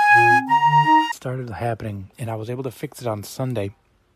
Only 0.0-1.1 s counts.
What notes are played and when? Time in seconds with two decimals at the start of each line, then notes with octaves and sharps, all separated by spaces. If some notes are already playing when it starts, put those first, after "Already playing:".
Already playing: G#5
0.10 A#2
0.29 C4
0.47 D3 A#5
0.65 D3
0.85 D#4